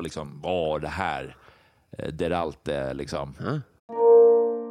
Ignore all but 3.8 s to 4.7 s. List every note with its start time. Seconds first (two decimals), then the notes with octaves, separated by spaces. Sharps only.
3.89 A#3
3.92 A#4
3.95 D4
3.99 C5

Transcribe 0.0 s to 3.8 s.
och liksom, åh, det här, eh, det är allt det liksom.